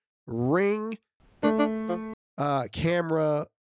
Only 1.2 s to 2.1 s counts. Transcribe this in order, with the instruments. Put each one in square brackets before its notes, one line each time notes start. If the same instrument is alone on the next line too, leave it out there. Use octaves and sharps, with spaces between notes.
[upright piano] A3 [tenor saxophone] D4
[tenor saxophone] D4
F3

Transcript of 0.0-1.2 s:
ring